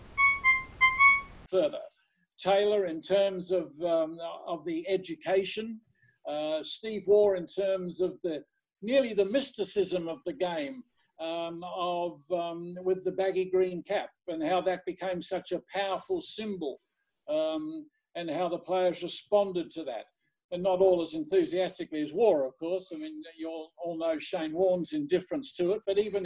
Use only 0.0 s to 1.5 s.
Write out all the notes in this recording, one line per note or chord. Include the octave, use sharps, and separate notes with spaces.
C#6
C6
C6
C#6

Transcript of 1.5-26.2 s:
further. Taylor in terms of, um, of the education, uh, Steve Waugh in terms of the nearly the mysticism of the game, um, of um, with the baggy green cap and how that became such a powerful symbol um, and how the players responded to that. And not all as enthusiastically as Waugh, of course. I mean, you all, know Shane Warne's indifference to it, but even